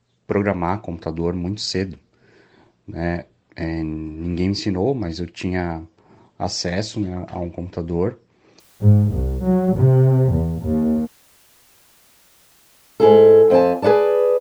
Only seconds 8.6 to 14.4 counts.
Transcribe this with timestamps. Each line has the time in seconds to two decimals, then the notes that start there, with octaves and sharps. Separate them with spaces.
8.81 G#2
9.11 C2
9.44 F#3
9.78 C3
10.32 E2
10.62 D#2
13.00 G#2 E4 G#4 A4
13.50 F2 C4 E5 G#5 A5
13.82 G#4 B4 C#5 D5 A5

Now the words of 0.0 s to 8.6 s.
programar computador muito cedo. Né? É, ninguém me ensinou, mas eu tinha acesso né, a um computador